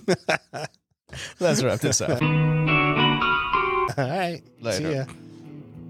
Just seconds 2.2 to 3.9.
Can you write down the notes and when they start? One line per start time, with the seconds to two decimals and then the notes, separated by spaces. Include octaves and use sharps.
2.21 D#3 B3
2.67 D3 D4 F#4 C#5 E5
2.96 D3 A#3 F#4 B5
3.21 B5 C#6 D#6 F6
3.53 F#4 G4 C6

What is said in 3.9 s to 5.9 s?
All right. See Later. ya.